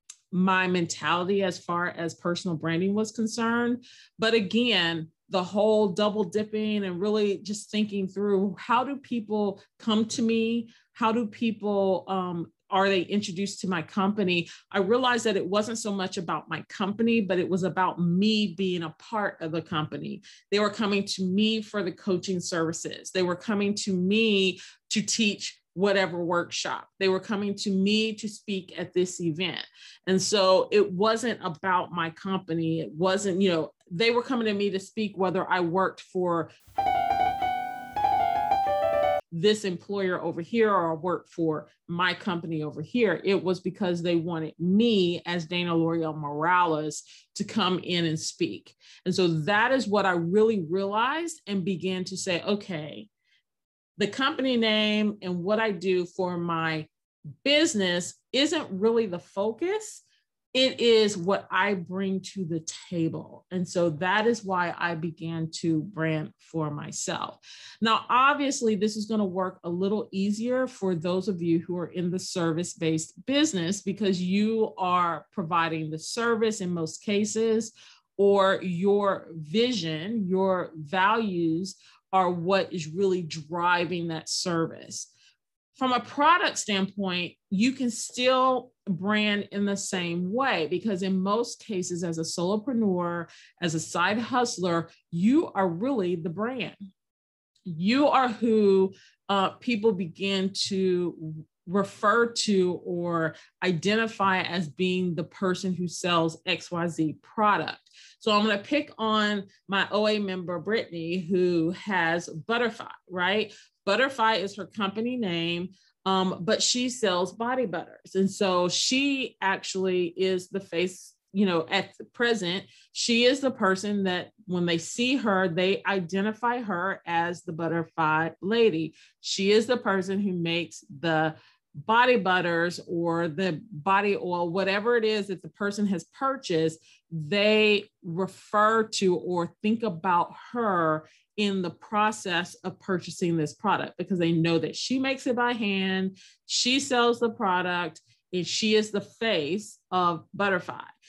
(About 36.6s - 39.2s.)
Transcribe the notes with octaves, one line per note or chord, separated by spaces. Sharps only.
G5
F#5
F5
G5
F#5
G5
F#5
G#5
G5
F#5
F5
G#5
G5
D5
E5
D5
F#5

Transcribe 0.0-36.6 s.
my mentality as far as personal branding was concerned. But again, the whole double dipping and really just thinking through how do people come to me? How do people um, are they introduced to my company? I realized that it wasn't so much about my company, but it was about me being a part of the company. They were coming to me for the coaching services. They were coming to me to teach whatever workshop. They were coming to me to speak at this event. And so it wasn't about my company. It wasn't, you know, they were coming to me to speak whether I worked for